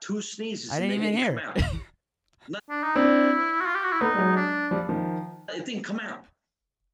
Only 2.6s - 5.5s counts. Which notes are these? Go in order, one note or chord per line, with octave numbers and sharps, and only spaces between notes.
D4
D#4
C4 D4 E4
F#4
F4
G4
F#4
E4
A3 B3 D#4
G3
F#3 G#3
D4
F3 G3
D#3 F3